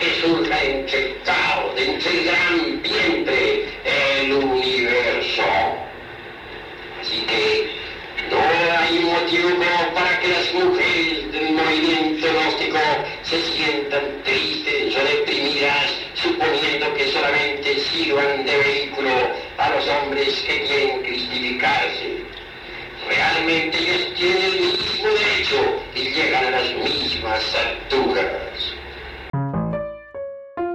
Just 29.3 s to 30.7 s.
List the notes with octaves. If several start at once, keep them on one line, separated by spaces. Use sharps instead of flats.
C#3
A1
D5
C#5
F4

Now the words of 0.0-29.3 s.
que surja entre el caos, entre el gran vientre, el universo. Así que hay motivo para que las mujeres del movimiento gnóstico se sientan tristes o deprimidas, suponiendo que solamente sirvan de vehículo a los hombres que quieren cristificarse. Realmente ellos tienen el mismo derecho y llegan a las mismas alturas.